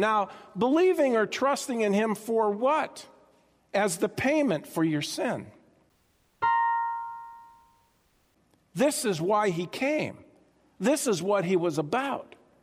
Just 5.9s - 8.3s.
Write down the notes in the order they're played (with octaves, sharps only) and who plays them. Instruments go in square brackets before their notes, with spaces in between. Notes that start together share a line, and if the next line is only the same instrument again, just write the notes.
[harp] A#5 C6 F6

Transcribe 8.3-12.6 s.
This is why he came. This is what he was about.